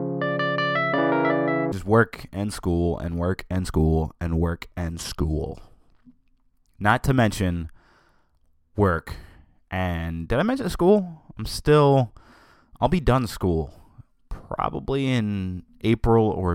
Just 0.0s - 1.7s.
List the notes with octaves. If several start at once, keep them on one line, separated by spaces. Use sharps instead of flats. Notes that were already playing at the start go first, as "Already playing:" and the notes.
Already playing: C#3 F3
D5
D5
D5
E5
C#3 E3 D5
A#4
E5
D5
E5